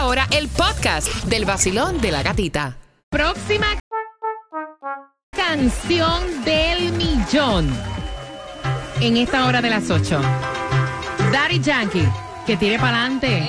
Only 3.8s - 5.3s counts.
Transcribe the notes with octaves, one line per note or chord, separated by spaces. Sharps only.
A4
A4
D#4
C#4